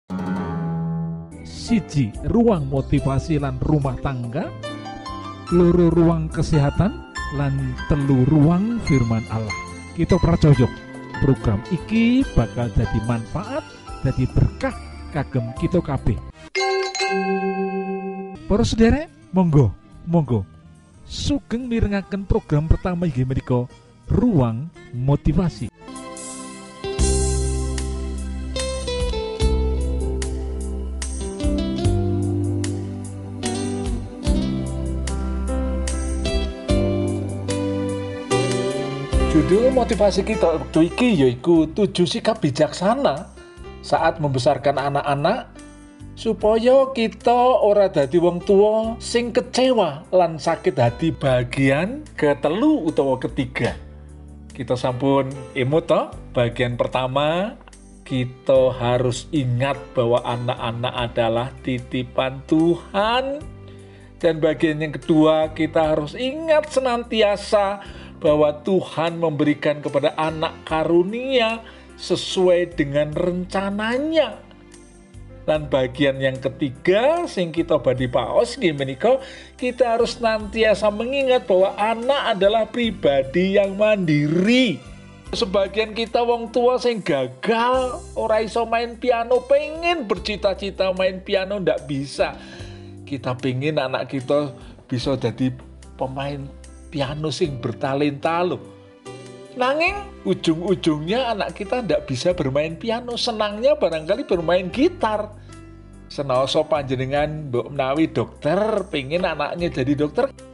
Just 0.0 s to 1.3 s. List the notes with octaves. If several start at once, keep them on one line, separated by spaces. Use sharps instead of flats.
F#2
E2
F#2
E2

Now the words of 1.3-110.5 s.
siji ruang motivasi lan rumah tangga. Loro ruang kesehatan. Lan telu ruang firman Allah. Kita pracojok program iki bakal jadi manfaat jadi berkah kagem kita kabeh. Para sederek monggo monggo. Sugeng mirengaken program pertama inggih menika ruang motivasi. Judul motivasi kita waktu iki yaiku tujuh sikap bijaksana saat membesarkan anak-anak supaya kita ora dadi wong tua sing kecewa lan sakit hati bagian ketelu utawa ketiga kita sampun toh bagian pertama kita harus ingat bahwa anak-anak adalah titipan Tuhan dan bagian yang kedua kita harus ingat senantiasa bahwa Tuhan memberikan kepada anak karunia sesuai dengan rencananya. Dan bagian yang ketiga, sing kita badi paos menika kita harus nantiasa mengingat bahwa anak adalah pribadi yang mandiri. Sebagian kita wong tua sing gagal, ora iso main piano, pengen bercita-cita main piano ndak bisa. Kita pengen anak kita bisa jadi pemain piano sing bertalenta loh Nanging ujung-ujungnya anak kita tidak bisa bermain piano, senangnya barangkali bermain gitar. Senoso panjenengan Mbok menawi dokter, pengen anaknya jadi dokter,